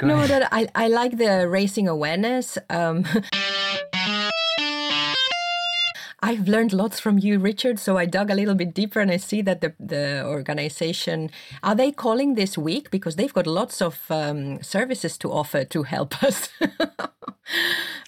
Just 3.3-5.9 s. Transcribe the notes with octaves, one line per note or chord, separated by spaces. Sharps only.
G3
F#3
G#3
E5
D4
D3
C5
F5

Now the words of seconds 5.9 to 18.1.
I've learned lots from you, Richard. So I dug a little bit deeper, and I see that the the organization are they calling this week because they've got lots of um, services to offer to help us.